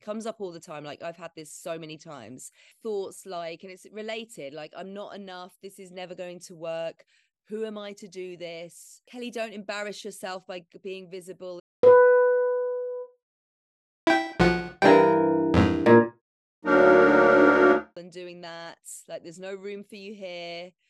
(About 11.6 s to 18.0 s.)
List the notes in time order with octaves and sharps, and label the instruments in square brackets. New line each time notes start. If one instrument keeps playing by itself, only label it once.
[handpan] B4
[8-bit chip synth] E4 G5
B1 F3 F#5
[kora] G2 E3 A#4 [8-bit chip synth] D4 G5
[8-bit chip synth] F2 G#2
[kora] A#2
[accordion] D2 F#3 A#3 D4 D#4 A#4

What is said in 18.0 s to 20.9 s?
and doing that. Like, there's no room for you here.